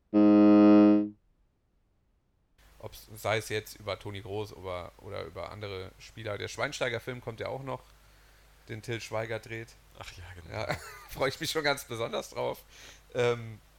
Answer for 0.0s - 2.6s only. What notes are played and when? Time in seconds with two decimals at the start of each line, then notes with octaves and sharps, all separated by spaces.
0.14 G#2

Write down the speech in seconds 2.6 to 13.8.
ob's, sei es jetzt über Toni Groß oder, oder über andere Spieler. Der Schweinsteiger-Film kommt ja auch noch, den Till Schweiger dreht. Ach ja, genau. Ja, freue ich mich schon ganz besonders drauf. Ähm,